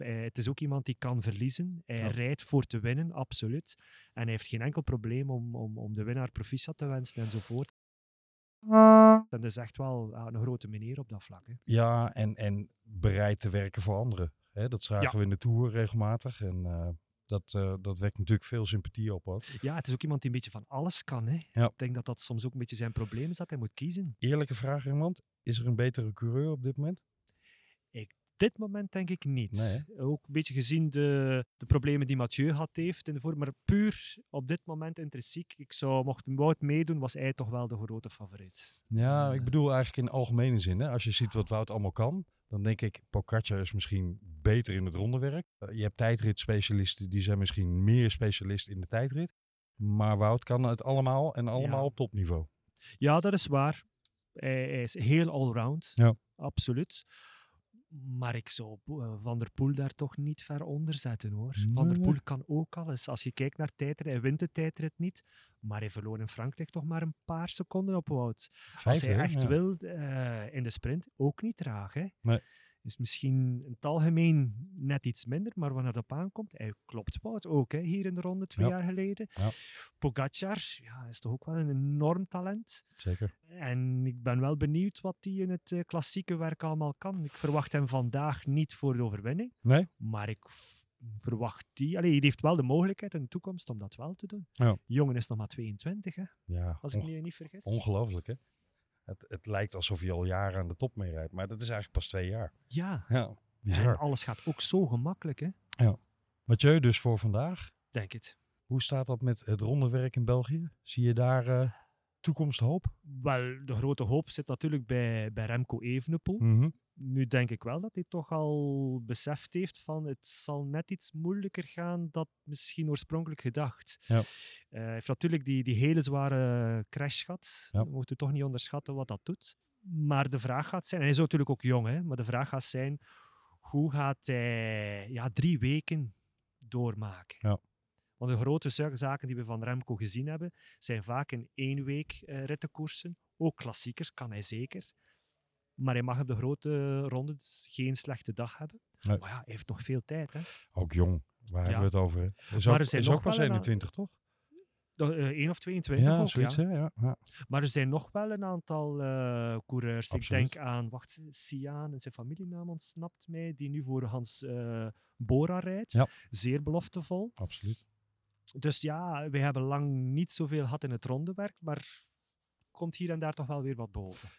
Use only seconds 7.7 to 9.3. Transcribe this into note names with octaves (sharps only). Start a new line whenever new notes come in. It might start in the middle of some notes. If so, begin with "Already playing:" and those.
A3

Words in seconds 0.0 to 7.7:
Hij- het is ook iemand die kan verliezen. Hij Ja. rijdt voor te winnen, absoluut. En hij heeft geen enkel probleem om, om, om de winnaar proficiat te wensen enzovoort.